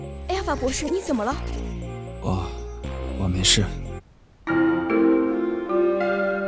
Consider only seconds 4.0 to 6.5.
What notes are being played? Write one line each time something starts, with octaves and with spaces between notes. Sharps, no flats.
F2 E4 F6 A#6
A3 C4 E4 G4 A#4
F4
G3 F4
F5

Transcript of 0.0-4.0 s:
艾尔法博士，你怎么了？我，我没事，